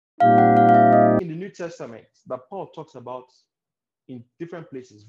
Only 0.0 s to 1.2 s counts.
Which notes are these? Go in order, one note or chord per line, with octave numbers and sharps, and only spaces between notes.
A#2 G3 C4 D#4 G4 F5
F#5
F5
F5
E5
D#5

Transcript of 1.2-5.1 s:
in the New Testament that Paul talks about in different places.